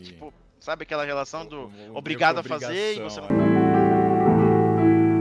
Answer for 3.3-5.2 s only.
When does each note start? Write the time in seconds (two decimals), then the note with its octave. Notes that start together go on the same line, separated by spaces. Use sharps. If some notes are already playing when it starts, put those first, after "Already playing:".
Already playing: A2 E3 G3 A3 C4
3.39 E4
3.56 F#4
3.74 G4
3.91 F#4
4.08 F#4
4.20 G4
4.25 A2 E3 A4
4.39 G4
4.43 F#4
4.77 E4